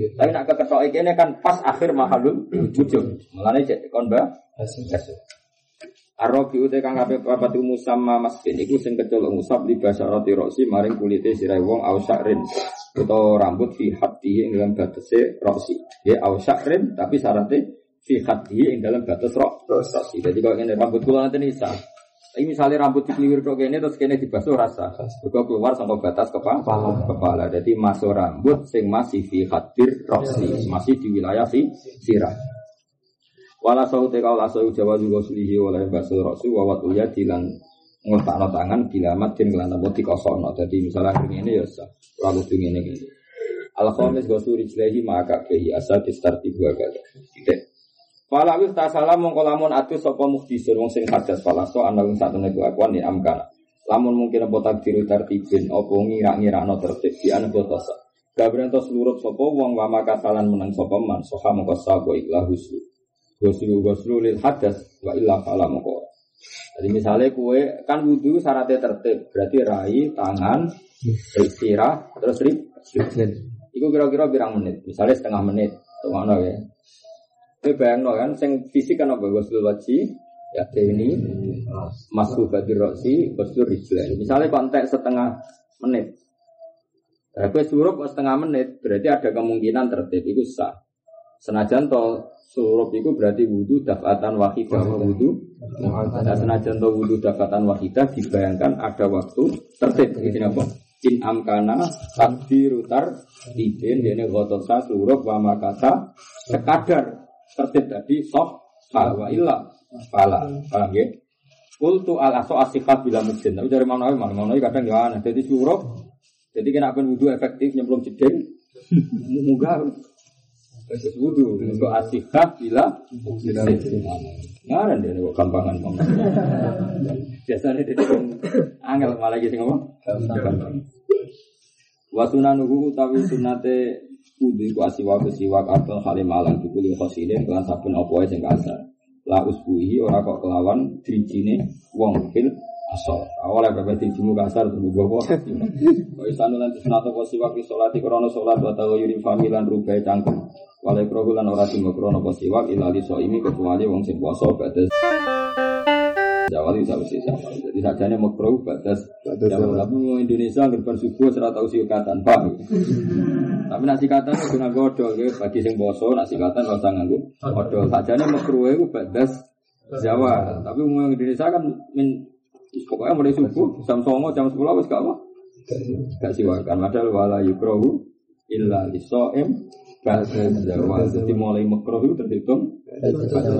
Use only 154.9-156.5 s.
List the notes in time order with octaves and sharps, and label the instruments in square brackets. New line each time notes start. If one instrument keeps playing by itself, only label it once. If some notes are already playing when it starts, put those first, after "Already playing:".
Already playing: [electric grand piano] D5
[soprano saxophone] F4
D#4
D4
C4
C4
D4
G4